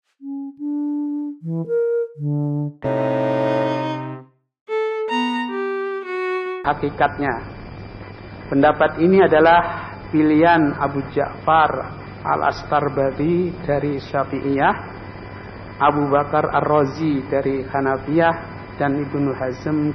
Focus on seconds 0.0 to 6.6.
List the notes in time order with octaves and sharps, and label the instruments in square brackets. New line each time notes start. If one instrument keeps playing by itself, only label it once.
[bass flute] C#4
D4
E3
A#4
D3
[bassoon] A2 [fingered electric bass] C3 [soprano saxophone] D#4
[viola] A4
B3 A#5
G4
F#4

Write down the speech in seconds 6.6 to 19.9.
hakikatnya. Pendapat ini adalah pilihan Abu Ja'far Al-Astarbadi dari Syafi'iyah, Abu Bakar Ar-Razi dari Hanafiyah, dan Ibnu Hazm